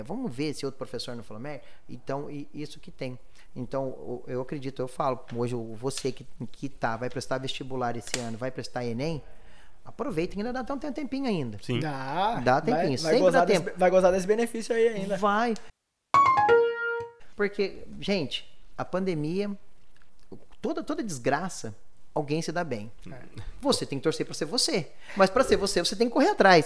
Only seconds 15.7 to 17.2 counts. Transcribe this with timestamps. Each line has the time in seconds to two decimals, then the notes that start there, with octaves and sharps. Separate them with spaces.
16.14 C#6
16.26 C6
16.37 G#5
16.49 A#4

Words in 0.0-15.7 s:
Vamos ver se outro professor não falou merda. Então, isso que tem. Então, eu acredito, eu falo, hoje você que, que tá, vai prestar vestibular esse ano, vai prestar Enem, aproveita, ainda dá um tempinho ainda. Sim. Dá. Dá tempinho, vai, vai sempre dá tempo. Desse, vai gozar desse benefício aí ainda. Vai,